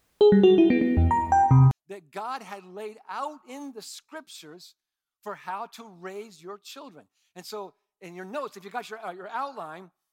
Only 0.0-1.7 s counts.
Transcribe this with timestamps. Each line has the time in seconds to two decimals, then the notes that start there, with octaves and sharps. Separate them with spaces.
0.21 G#4
0.32 G3
0.43 F#4
0.58 E4
0.70 B3
0.81 B3
0.97 E2
1.11 A#5
1.32 G5
1.51 C3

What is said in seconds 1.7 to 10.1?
that God had laid out in the scriptures for how to raise your children. And so in your notes, if you got your, uh, your outline,